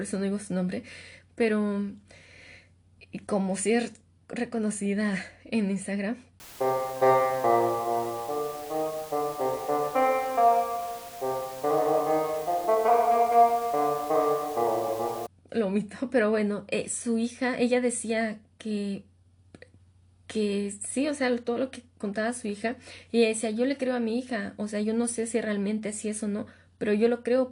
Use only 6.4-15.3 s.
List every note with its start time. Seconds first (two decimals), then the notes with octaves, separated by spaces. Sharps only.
6.60 C3
7.02 C3
7.44 A#2
7.86 A#2
8.28 D3
8.70 D#3
9.12 D3
9.39 C3
9.68 D3
9.95 C4
10.37 A#3
11.21 C3
11.64 D3
11.71 D#3
11.79 D3
11.86 D#3
11.94 D3
12.06 D#3
12.47 F3
12.68 A3
12.85 A3
12.89 A#3
13.10 A#3
13.32 A#3
13.73 D3
14.10 D#3
14.15 D3
14.57 A#2
14.67 A2
14.87 A2
14.99 A#2